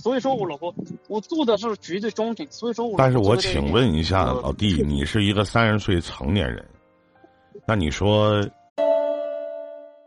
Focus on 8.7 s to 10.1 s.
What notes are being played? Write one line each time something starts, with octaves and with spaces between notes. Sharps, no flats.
D4 E5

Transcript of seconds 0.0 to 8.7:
所以说我老婆，我做的是绝对中肯。所以说我。但是我请问一下，老弟，你是一个三十岁成年人，那你说